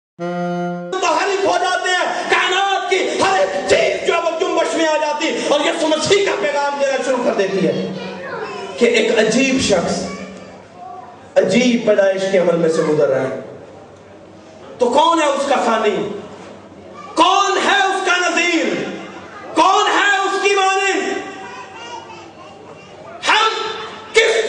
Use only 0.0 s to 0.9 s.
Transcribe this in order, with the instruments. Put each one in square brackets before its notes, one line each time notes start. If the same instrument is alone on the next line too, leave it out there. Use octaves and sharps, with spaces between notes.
[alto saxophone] F3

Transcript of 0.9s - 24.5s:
متحرک ہو جاتے ہیں۔ کائنات کی ہر ایک چیز جو ہے وہ جنبش میں آ جاتی، اور یہ مسیح کا پیغام دینا شروع کر دیتی ہے کہ ایک عجیب شخص، عجیب پیدائش کے عمل میں سے گزر رہا ہے۔ تو کون ہے اس کا خانی کون ہے اس کا نظیر کون ہے اس کی مانند ہم کس